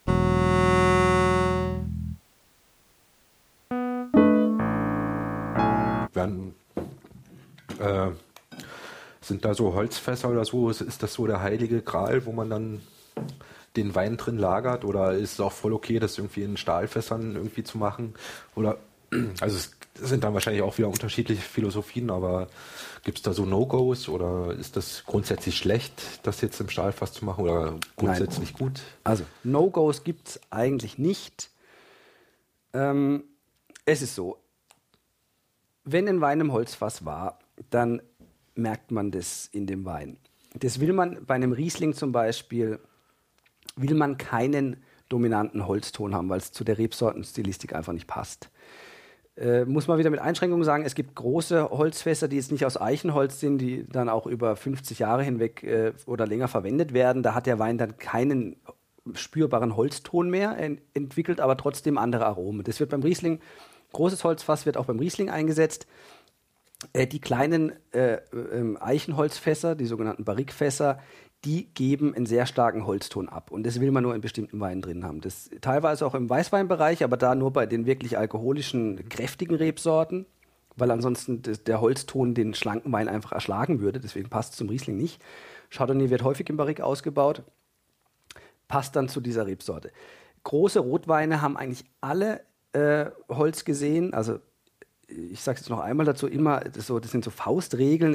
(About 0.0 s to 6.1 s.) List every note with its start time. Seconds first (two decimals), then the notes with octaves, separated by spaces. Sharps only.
0.08 E1 F#3
3.71 B3
4.14 A3 D4 B4 D#5
4.59 A1
5.55 B1 A2 G#5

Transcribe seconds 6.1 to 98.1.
Werden äh, sind da so Holzfässer oder so? Ist das so der heilige Gral, wo man dann den Wein drin lagert? Oder ist es auch voll okay, das irgendwie in Stahlfässern irgendwie zu machen? Oder also es sind dann wahrscheinlich auch wieder unterschiedliche Philosophien, aber gibt es da so No-Gos oder ist das grundsätzlich schlecht, das jetzt im Stahlfass zu machen oder grundsätzlich Nein. gut? Also No-Gos gibt es eigentlich nicht. Ähm, es ist so, wenn ein Wein im Holzfass war, dann merkt man das in dem Wein. Das will man bei einem Riesling zum Beispiel, will man keinen dominanten Holzton haben, weil es zu der Rebsortenstilistik einfach nicht passt. Äh, muss man wieder mit Einschränkungen sagen, es gibt große Holzfässer, die jetzt nicht aus Eichenholz sind, die dann auch über 50 Jahre hinweg äh, oder länger verwendet werden. Da hat der Wein dann keinen spürbaren Holzton mehr ent entwickelt, aber trotzdem andere Aromen. Das wird beim Riesling, großes Holzfass wird auch beim Riesling eingesetzt. Äh, die kleinen äh, äh, Eichenholzfässer, die sogenannten Barrikfässer, die geben einen sehr starken Holzton ab. Und das will man nur in bestimmten Weinen drin haben. Das teilweise auch im Weißweinbereich, aber da nur bei den wirklich alkoholischen, kräftigen Rebsorten, weil ansonsten der Holzton den schlanken Wein einfach erschlagen würde. Deswegen passt es zum Riesling nicht. Chardonnay wird häufig im Barrik ausgebaut, passt dann zu dieser Rebsorte. Große Rotweine haben eigentlich alle äh, Holz gesehen, also ich sage es jetzt noch einmal dazu, immer, das, so, das sind so Faustregeln.